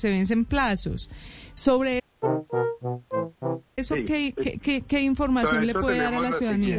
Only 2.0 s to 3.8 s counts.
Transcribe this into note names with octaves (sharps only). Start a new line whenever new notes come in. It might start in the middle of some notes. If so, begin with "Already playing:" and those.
C3 D#3 A4
B2 A#4
B2
A2 E3 C5
C3 E3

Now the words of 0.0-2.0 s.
se vencen plazos. Sobre